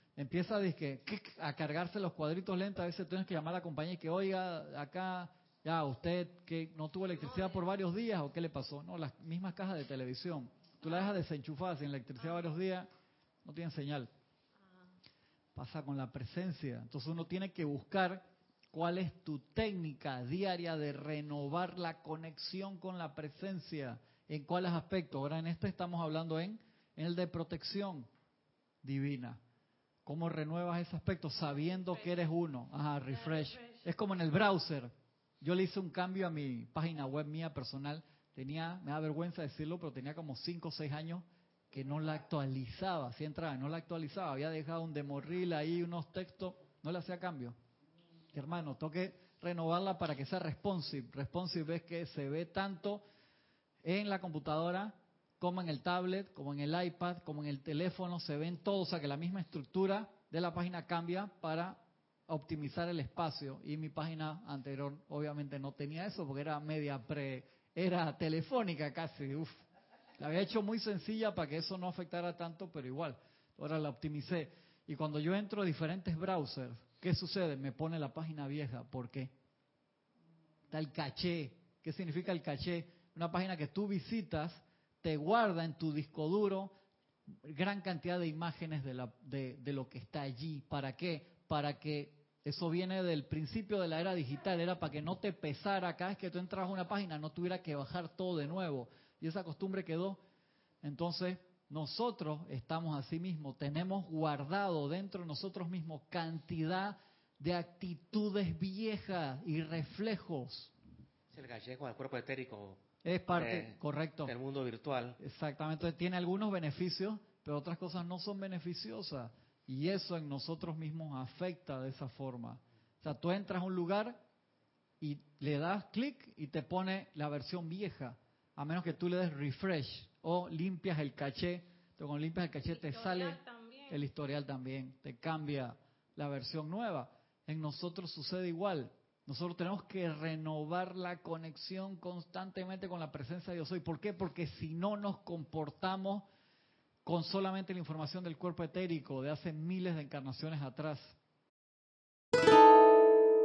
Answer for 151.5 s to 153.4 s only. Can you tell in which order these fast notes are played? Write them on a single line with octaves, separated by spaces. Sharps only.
B4 E5 E4 A4 D#4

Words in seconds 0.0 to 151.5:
Empieza a, a cargarse los cuadritos lentos. A veces tienes que llamar a la compañía y que, oiga, acá, ya, usted que no tuvo electricidad por varios días o qué le pasó. No, las mismas cajas de televisión. Tú la dejas desenchufada sin electricidad varios días, no tiene señal. Pasa con la presencia. Entonces uno tiene que buscar cuál es tu técnica diaria de renovar la conexión con la presencia. ¿En cuáles aspectos? Ahora en este estamos hablando en, en el de protección divina. ¿Cómo renuevas ese aspecto sabiendo que eres uno? Ajá, refresh. Es como en el browser. Yo le hice un cambio a mi página web mía personal. Tenía, me da vergüenza decirlo, pero tenía como 5 o 6 años que no la actualizaba. Si entraba, no la actualizaba. Había dejado un demorril ahí, unos textos, no le hacía cambio. Hermano, toque renovarla para que sea responsive. Responsive es que se ve tanto en la computadora como en el tablet, como en el iPad, como en el teléfono, se ven todos, o sea que la misma estructura de la página cambia para optimizar el espacio. Y mi página anterior obviamente no tenía eso porque era media pre, era telefónica casi, uf. La había hecho muy sencilla para que eso no afectara tanto, pero igual, ahora la optimicé. Y cuando yo entro a diferentes browsers, ¿qué sucede? Me pone la página vieja. ¿Por qué? Está el caché. ¿Qué significa el caché? Una página que tú visitas te guarda en tu disco duro gran cantidad de imágenes de, la, de, lo que está allí. ¿Para qué? Para que eso viene del principio de la era digital, era para que no te pesara cada vez que tú entras a una página, no tuviera que bajar todo de nuevo. Y esa costumbre quedó. Entonces, nosotros estamos así mismo, tenemos guardado dentro de nosotros mismos cantidad de actitudes viejas y reflejos. Es el gallego del cuerpo etérico es parte, correcto. Del mundo virtual. Exactamente, tiene algunos beneficios, pero otras cosas no son beneficiosas. Y eso en nosotros mismos afecta de esa forma. O sea, tú entras a un lugar y le das clic y te pone la versión vieja, a menos que tú le des refresh o limpias el caché. Entonces, cuando limpias el caché te sale el historial también, te cambia la versión nueva. En nosotros sucede igual. Nosotros tenemos que renovar la conexión constantemente con la presencia de Dios hoy. ¿Por qué? Porque si no nos comportamos con solamente la información del cuerpo etérico de hace miles de encarnaciones atrás